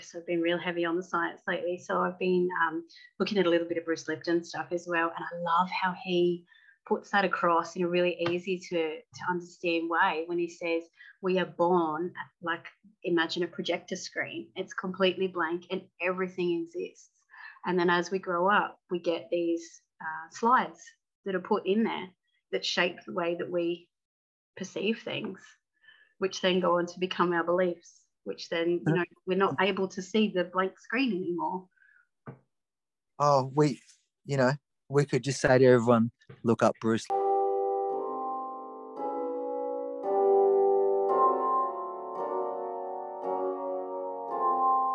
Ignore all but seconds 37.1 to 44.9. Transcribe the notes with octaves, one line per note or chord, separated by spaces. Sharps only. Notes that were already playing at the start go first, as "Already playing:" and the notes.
Already playing: G3 E4 G4 B4 D#5
A3 C4 D#4
C#4 E4 G#4 B4
G3 B3 D4 G4
F#3 A3 C4 F4
F#3 A#3 D4
F#3 A#3 C#4
A3 C4 F4 G#4